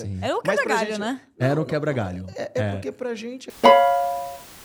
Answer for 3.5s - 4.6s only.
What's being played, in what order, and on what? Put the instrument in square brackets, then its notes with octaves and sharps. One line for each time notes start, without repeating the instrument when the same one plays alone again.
[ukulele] C#5 F5 B5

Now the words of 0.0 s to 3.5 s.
Né? Era o quebra-galho, né? Era o quebra-galho. É, é, é, porque pra gente